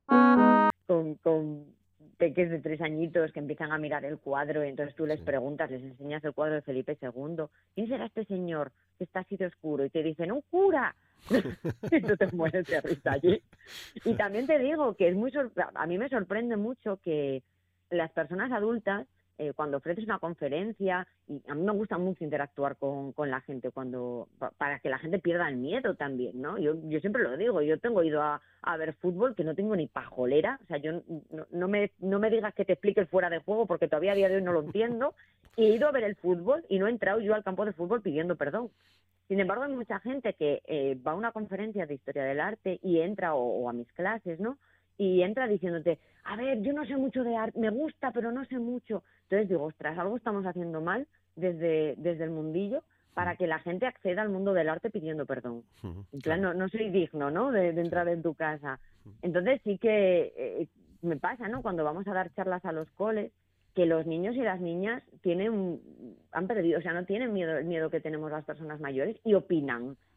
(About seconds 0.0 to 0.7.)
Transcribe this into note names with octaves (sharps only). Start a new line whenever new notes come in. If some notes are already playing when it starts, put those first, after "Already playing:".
B3 C#4
G#3 D#4